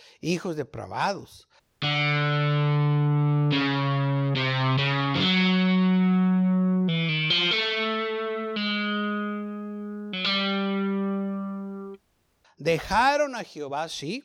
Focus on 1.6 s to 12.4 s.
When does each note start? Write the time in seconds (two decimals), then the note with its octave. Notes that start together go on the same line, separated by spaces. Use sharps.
1.84 D3
3.52 C#3
4.36 C3
4.78 C#3
5.16 F3
5.21 F#3
6.89 E3
7.09 D#3
7.30 F3
7.51 A3
8.56 G#3
10.13 F#3
10.25 G3